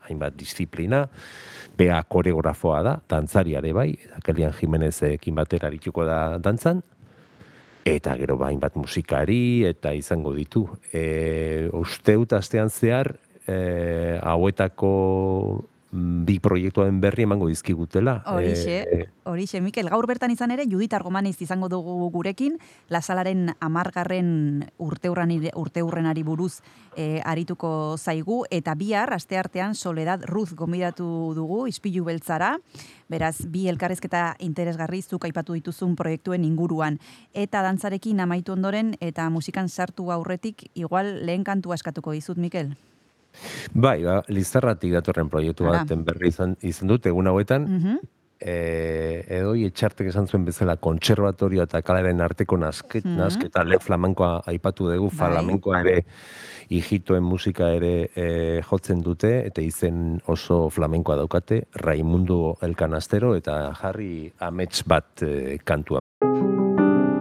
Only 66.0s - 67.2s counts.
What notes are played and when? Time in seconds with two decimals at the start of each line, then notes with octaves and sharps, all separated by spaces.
66.22 C3 G#4
66.41 G3
66.58 G3
66.78 G3 D4
66.95 C3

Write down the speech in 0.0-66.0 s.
hainbat disiplina, bea koreografoa da, dantzariare bai, Kelian Jimenezekin batera arituko da dantzan, eta gero ba, hainbat musikari, eta izango ditu. E, uste dut astean zehar, e, hauetako bi proiektuaren berri emango dizkigutela. Horixe, E, horixe, Mikel, gaur bertan izan ere, Judit Argomaniz izango dugu gurekin, lasalaren amargarren urteurrenari buruz e, arituko zaigu, eta bihar, aste artean, Soledad Ruz gomidatu dugu, ispilu beltzara, beraz, bi elkarrezketa interesgarri zuk aipatu dituzun proiektuen inguruan. Eta dantzarekin amaitu ondoren, eta musikan sartu aurretik, igual lehen kantua eskatuko dizut, Mikel. Bai, ba, Lizarratik datorren proiektu baten berri izan, izan dut, egun hauetan, Mhm. e, edoi etxartek esan zuen bezala kontservatorio eta kalaren arteko nasket, Mhm. nasketa le flamenkoa aipatu dugu, Bai. flamenkoa ere hijitoen musika ere e, jotzen dute, eta izen oso flamenkoa daukate, Raimundo Elkanastero eta jarri amets bat e, kantua